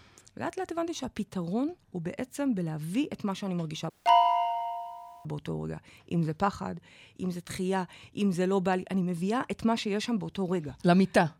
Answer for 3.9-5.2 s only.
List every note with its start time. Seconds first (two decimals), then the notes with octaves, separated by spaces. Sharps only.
4.06 F5 A#5 B5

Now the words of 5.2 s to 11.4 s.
באותו רגע. אם זה פחד, אם זה דחייה, אם זה לא בא לי, אני מביאה את מה שיש שם באותו רגע. למיטה.